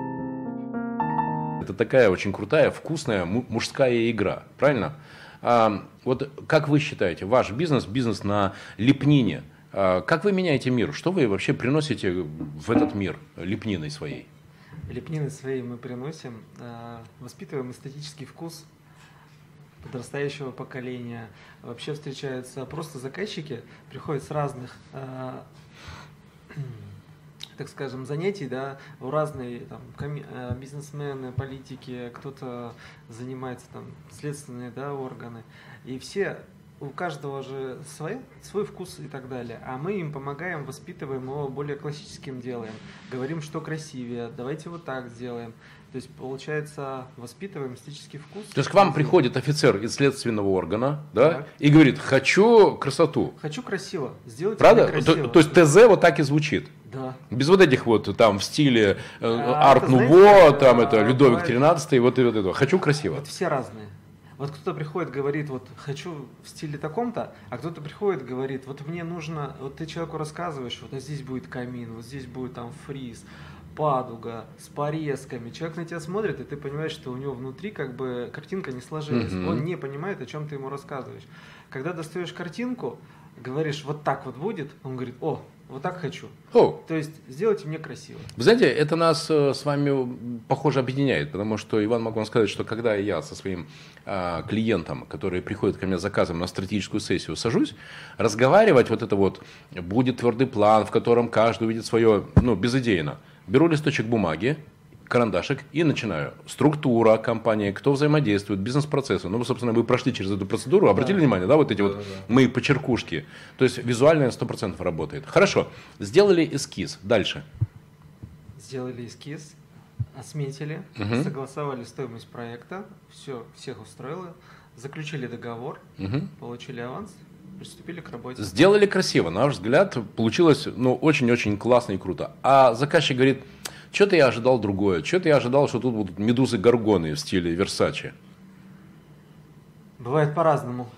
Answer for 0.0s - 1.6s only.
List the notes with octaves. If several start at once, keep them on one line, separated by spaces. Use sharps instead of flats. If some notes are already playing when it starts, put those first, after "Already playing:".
Already playing: C3 E3 G#3 A5 A#5
C3
A#3
A#3
D#3 A5
A#5
A5
D#3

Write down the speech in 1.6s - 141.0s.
Это такая очень крутая, вкусная мужская игра. Правильно? А, вот как вы считаете, ваш бизнес, бизнес на лепнине– а, как вы меняете мир? Что вы вообще приносите в этот мир лепниной своей? Лепниной своей мы приносим, а, воспитываем эстетический вкус подрастающего поколения. Вообще встречаются просто заказчики, приходят с разных а, так скажем, занятий, да, у разные там, бизнесмены, политики, кто-то занимается там следственные да, органы. И все у каждого же свой, свой вкус и так далее. А мы им помогаем, воспитываем его более классическим делаем. Говорим, что красивее, давайте вот так сделаем. То есть, получается, воспитываем эстетический вкус. То есть, к вам приходит офицер из следственного органа, да, так. и говорит, хочу красоту. Хочу красиво, сделайте Правда? красиво. То, то есть, ТЗ вот так и звучит. Да. Без вот этих вот там в стиле э, а, арт нуво, там это Людовик 13, вот и вот это. Хочу красиво. Вот все разные. Вот кто-то приходит, говорит, вот хочу в стиле таком-то, а кто-то приходит, говорит, вот мне нужно, вот ты человеку рассказываешь, вот здесь будет камин, вот здесь будет там фриз, падуга с порезками. Человек на тебя смотрит, и ты понимаешь, что у него внутри как бы картинка не сложилась. Mm-hmm. Он не понимает, о чем ты ему рассказываешь. Когда достаешь картинку, говоришь, вот так вот будет, он говорит, о, вот так хочу. Oh. То есть сделайте мне красиво. Вы знаете, это нас э, с вами, похоже, объединяет, потому что, Иван, могу вам сказать, что когда я со своим э, клиентом, который приходит ко мне с заказом на стратегическую сессию, сажусь, разговаривать вот это вот, будет твердый план, в котором каждый увидит свое, ну, безыдейно. Беру листочек бумаги, карандашик и начинаю. Структура компании, кто взаимодействует, бизнес-процессы. Ну, собственно, вы прошли через эту процедуру, обратили да. внимание, да, вот эти да, вот да. мои почеркушки. То есть визуальная 100% работает. Хорошо, сделали эскиз. Дальше. Сделали эскиз, осметили, угу. согласовали стоимость проекта, все, всех устроило, заключили договор, угу. получили аванс, приступили к работе. Сделали красиво, на наш взгляд, получилось ну, очень-очень классно и круто. А заказчик говорит, что-то я ожидал другое. Что-то я ожидал, что тут будут медузы-горгоны в стиле Версачи. Бывает по-разному.